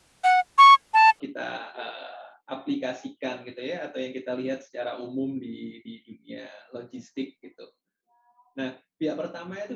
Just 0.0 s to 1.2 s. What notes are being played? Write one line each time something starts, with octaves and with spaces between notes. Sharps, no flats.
F#5
C#6
A5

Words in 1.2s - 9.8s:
kita uh, aplikasikan gitu ya atau yang kita lihat secara umum di, di dunia logistik gitu. Nah, pihak pertama itu